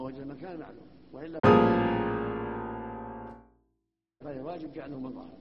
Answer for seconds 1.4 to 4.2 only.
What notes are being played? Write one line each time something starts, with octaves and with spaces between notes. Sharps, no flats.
A1 A#2 F3 G3 G#4 D#6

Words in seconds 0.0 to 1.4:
وجد المكان معلوم. وإلا